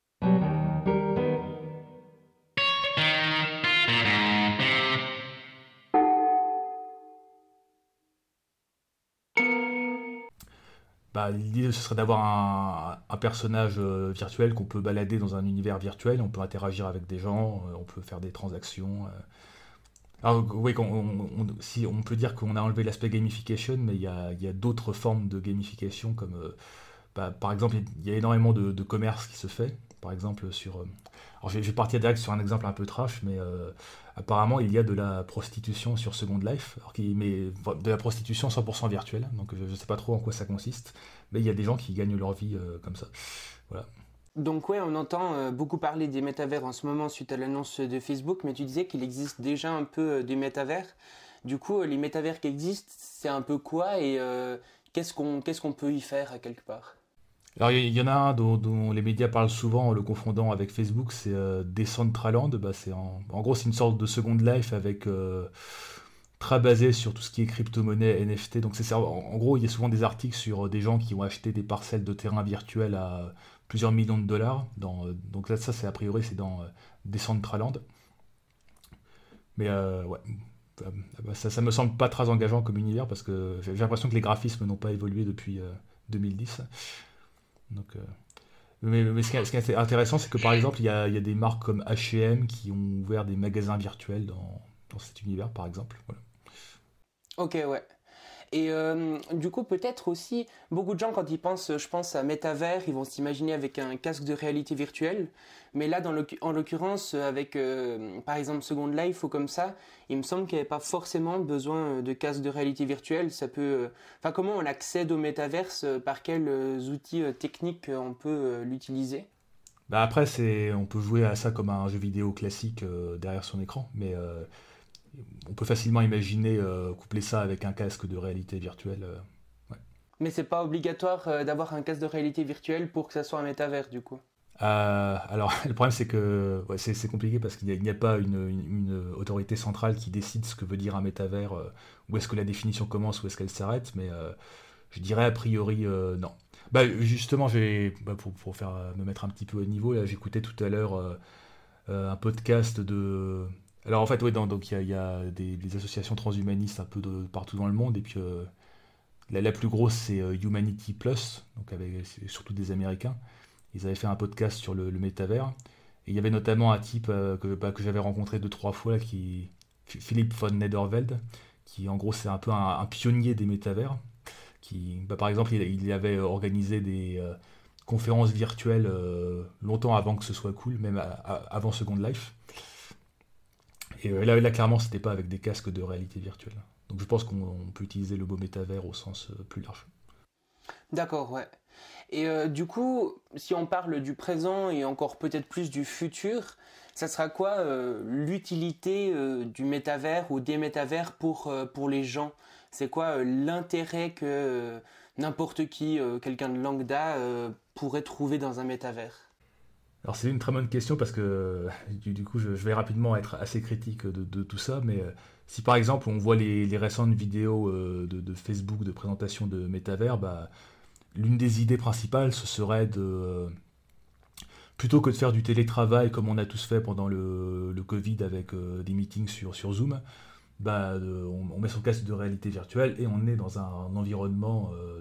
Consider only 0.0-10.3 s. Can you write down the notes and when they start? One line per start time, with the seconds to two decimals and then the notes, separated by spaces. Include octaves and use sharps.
0.22 B2 F#3 G3
0.41 D#2 D#3
0.86 G3 A#4
1.16 D#3 B3
2.58 C#5
2.98 D#3
3.64 F4
3.89 A#2
4.05 G#2
4.60 C3
5.94 D#4 G4 A4 F#5
9.37 B3 A#4 C#7